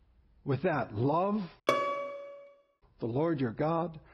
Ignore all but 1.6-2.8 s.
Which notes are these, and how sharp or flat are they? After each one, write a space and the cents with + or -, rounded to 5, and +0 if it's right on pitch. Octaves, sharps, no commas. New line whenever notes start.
C#5 +35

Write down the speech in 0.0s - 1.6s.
with that. Love